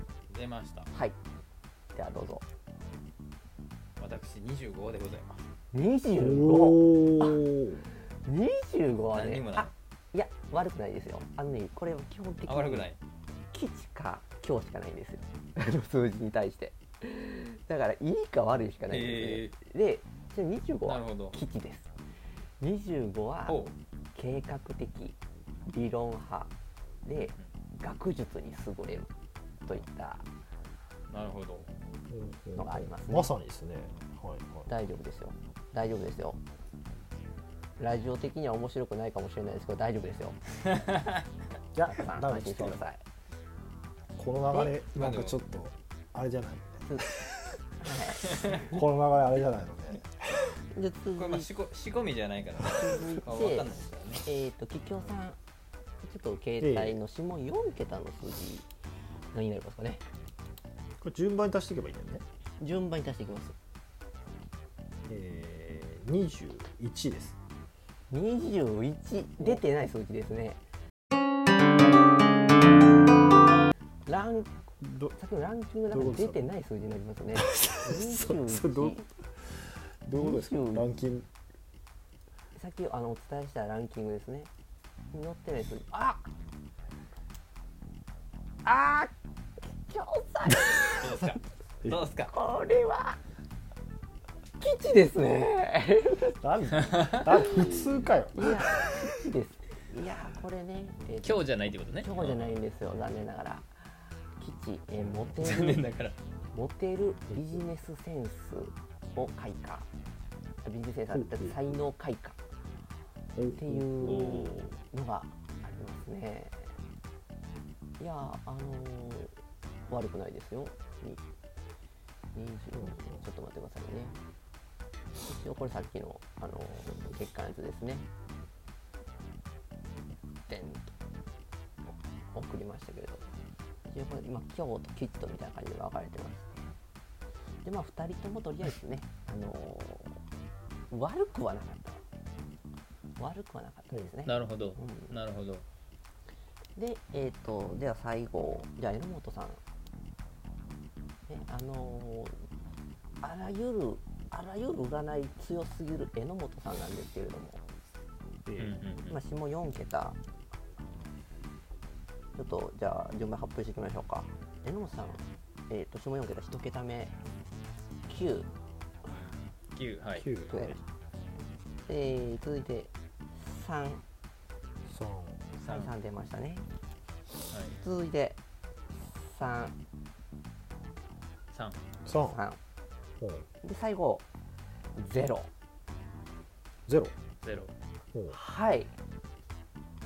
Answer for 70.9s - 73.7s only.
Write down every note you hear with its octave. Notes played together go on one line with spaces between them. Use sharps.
C#4
G3
D3
C#3
G4
G#3
D3
F2
G5
B3
G4
F4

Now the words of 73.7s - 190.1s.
ランどさっきのランキングの中で出てない数字になりますね。そそどう？どういうことですか？20ランキング。さっきあのお伝えしたランキングですね。に載ってない数字ああー桔梗さん。どうですか？どうですか？これは吉ですね。なん普通かよ。いや吉です。いやこれね、えーと今日じゃないってことね。今日じゃないんですよ。残念ながら。吉、えーモテ残念るだから。モテるビジネスセンスを開花ビジネスセンスだった才能開花っていうのがありますね。いやあのー悪くないですよ。20ちょっと待ってくださいね。一応これさっきの、あのー月間やつですね。でんと送りましたけれど。一応これ今今日とキットみたいな感じで分かれてます。でまあ2人ともとりあえずね、あのー悪くはなかっ た。悪くはなかったですね、なるほど、うん。なるほど。で、えっ、と、では最後、じゃあ、榎本さん。ね、あのーあらゆる、あらゆる占い強すぎる榎本さんなんですけれども、うんうんうん。まあ、下4桁、ちょっと、じゃあ、順番発表していきましょうか。榎本さん、えっ、と、下4桁、1桁目、9、9はい。9加えました。えー、続いて、3、3 3 3出ましたね。はい。続いて、3、3 3 3。ほう。で最後。ゼロ。0 0ほう。はい。